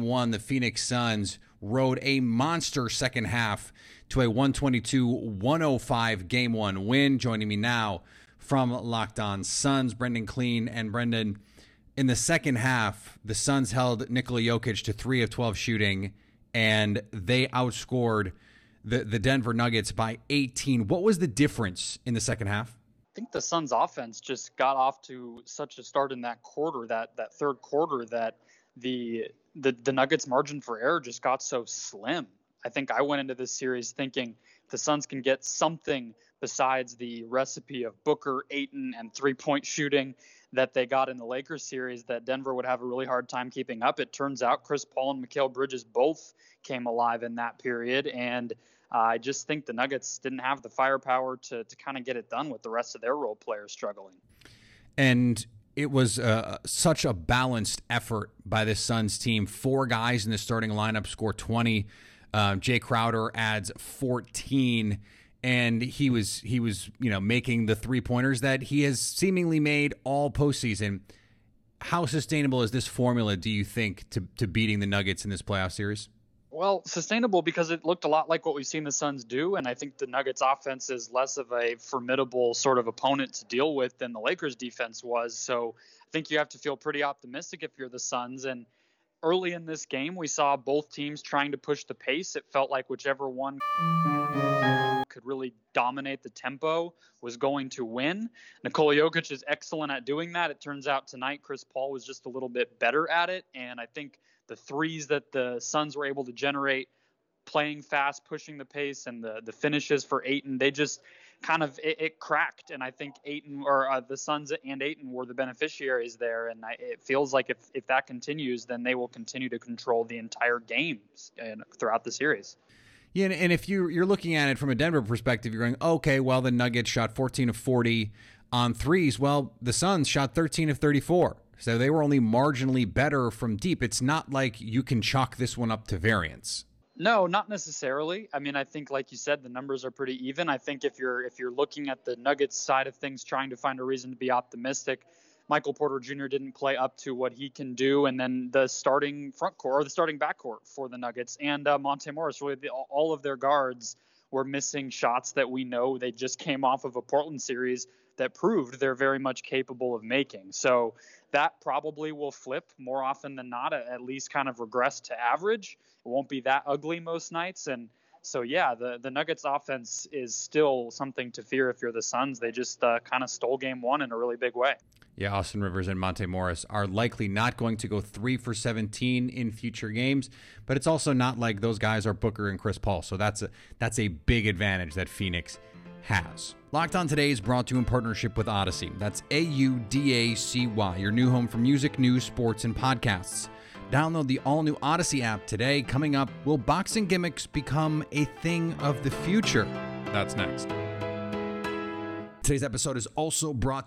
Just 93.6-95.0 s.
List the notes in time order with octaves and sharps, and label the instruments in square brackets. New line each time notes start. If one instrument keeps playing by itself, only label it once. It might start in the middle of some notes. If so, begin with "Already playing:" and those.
Already playing: [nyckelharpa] D5
[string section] E3
D3
[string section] C#3 [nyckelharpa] D#5
[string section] C3 [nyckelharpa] G#5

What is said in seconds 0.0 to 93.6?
one. The Phoenix Suns rode a monster second half to a 122 105 game one win. Joining me now from Locked On Suns, Brendan Kleen. And Brendan, in the second half, the Suns held Nikola Jokic to three of 12 shooting, and they outscored the, the Denver Nuggets by 18. What was the difference in the second half? I think the Suns offense just got off to such a start in that quarter, that that third quarter, that the the, the Nuggets margin for error just got so slim. I think I went into this series thinking the Suns can get something besides the recipe of Booker, Ayton, and three point shooting that they got in the Lakers series that Denver would have a really hard time keeping up. It turns out Chris Paul and Mikal Bridges both came alive in that period. And uh, I just think the Nuggets didn't have the firepower to, to kind of get it done with the rest of their role players struggling. And it was uh, such a balanced effort by this Suns team. Four guys in the starting lineup score 20. Uh, Jae Crowder adds 14 and he was he was you know making the three pointers that he has seemingly made all postseason. How sustainable is this formula? Do you think to to beating the Nuggets in this playoff series? Well, sustainable because it looked a lot like what we've seen the Suns do, and I think the Nuggets offense is less of a formidable sort of opponent to deal with than the Lakers defense was. So I think you have to feel pretty optimistic if you're the Suns and early in this game, we saw both teams trying to push the pace. It felt like whichever one